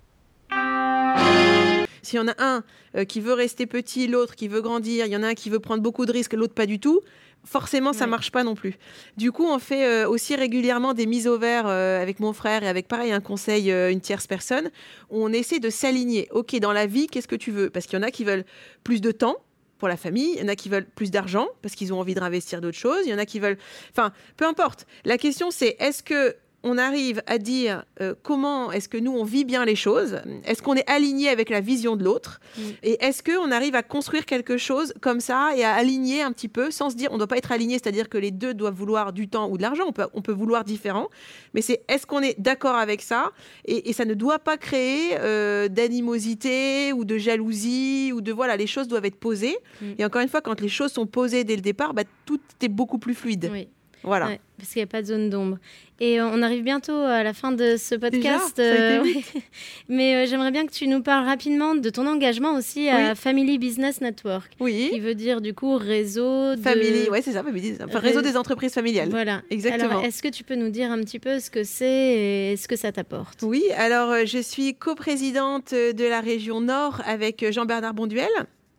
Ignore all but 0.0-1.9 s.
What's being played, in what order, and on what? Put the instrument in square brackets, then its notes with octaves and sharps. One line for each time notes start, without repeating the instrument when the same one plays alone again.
[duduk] C4 [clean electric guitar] G4
[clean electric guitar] G#2 F#3 [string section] F4 G#4 D#5